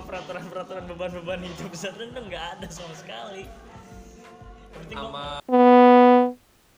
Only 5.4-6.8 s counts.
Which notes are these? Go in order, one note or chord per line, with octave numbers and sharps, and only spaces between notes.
B3